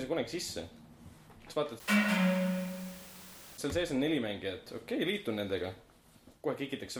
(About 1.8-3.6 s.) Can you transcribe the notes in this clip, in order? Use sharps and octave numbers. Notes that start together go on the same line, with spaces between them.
G#3
F#3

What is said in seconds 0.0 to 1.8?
sai kunagi sisse. Siis vaatad,